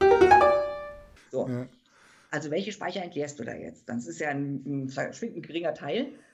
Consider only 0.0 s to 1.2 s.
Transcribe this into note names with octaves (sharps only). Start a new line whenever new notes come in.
G4
A#4
F#4
G#5
D5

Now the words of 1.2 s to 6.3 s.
So. ja. Also welche Speicher entleerst du da jetzt? Das ist ja ein, ein verschwindend geringer Teil